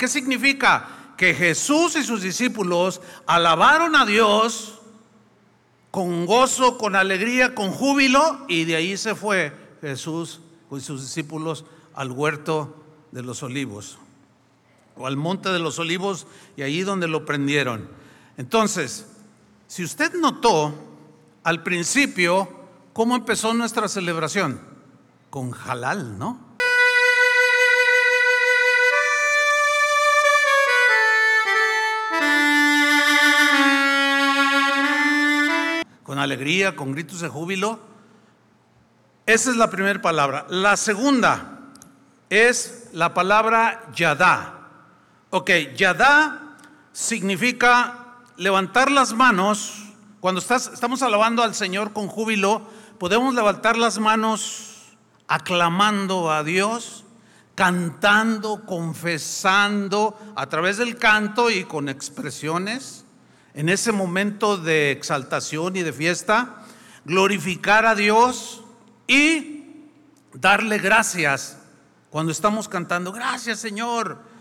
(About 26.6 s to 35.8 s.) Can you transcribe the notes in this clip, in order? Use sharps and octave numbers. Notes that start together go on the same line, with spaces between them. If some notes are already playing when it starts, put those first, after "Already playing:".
Already playing: B4
D5
D5
C#5
B4
A4
G4
A4
E4
D4
C#4
C#4
D4
E4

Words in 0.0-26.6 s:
¿Qué significa? Que Jesús y sus discípulos alabaron a Dios con gozo, con alegría, con júbilo, y de ahí se fue Jesús con sus discípulos al huerto de los olivos, o al monte de los olivos, y ahí donde lo prendieron. Entonces, si usted notó al principio cómo empezó nuestra celebración, con halal, ¿no?